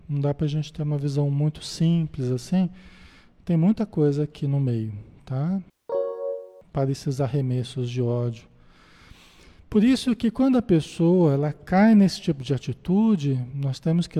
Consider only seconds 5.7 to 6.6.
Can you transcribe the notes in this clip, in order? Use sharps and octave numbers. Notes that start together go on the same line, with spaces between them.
F#4 A#4 C#5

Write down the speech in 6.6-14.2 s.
Para esses arremessos de ódio. Por isso que quando a pessoa ela cai nesse tipo de atitude, nós temos que